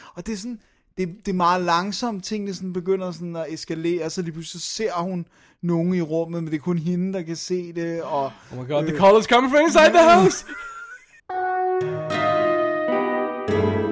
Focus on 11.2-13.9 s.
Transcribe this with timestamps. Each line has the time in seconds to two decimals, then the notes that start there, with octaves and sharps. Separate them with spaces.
11.29 F#4
11.81 D#3
12.10 D#4 F4 D#5 E5
12.88 B3 G4
13.48 G2 G3 A3 E4 G#4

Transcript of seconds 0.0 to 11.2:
Og det er sådan, det, det er meget langsomt, tingene sådan begynder sådan at eskalere, så lige pludselig så ser hun nogen i rummet, men det er kun hende, der kan se det, og... Oh my god, the call is coming from inside the house!